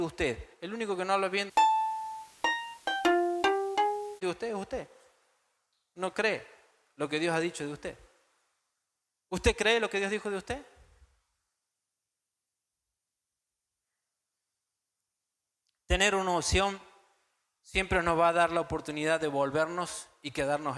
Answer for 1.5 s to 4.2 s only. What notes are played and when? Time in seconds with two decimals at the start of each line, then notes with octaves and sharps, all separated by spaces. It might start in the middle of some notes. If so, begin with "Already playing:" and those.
1.57 A5
2.44 A#5
2.87 G5
3.05 F4
3.44 G4
3.77 G#4